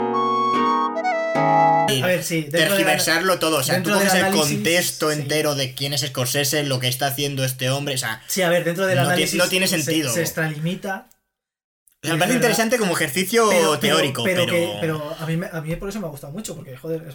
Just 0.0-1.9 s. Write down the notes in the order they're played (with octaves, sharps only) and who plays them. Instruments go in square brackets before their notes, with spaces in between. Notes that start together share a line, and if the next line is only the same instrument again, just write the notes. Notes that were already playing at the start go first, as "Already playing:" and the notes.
Already playing: [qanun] B2 A#3 C#4 G#4
[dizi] C#6
[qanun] G#3 B3 D#4 A#4
[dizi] E5
F#5
E5
[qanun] D#3 G#3 C#4 G#4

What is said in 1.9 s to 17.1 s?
ver- a ver, sí, dentro de la- tergiversarlo todo. O sea, tú coges el análisis, contexto entero de quién es Scorsese, lo que está haciendo este hombre. O sea, Sí, a ver, dentro del No tiene se- sentido. Se, extralimita. Me parece interesante como ejercicio Pero, teórico, pero. que- pero a, mí, a mí por eso me ha gustado mucho, porque joder, es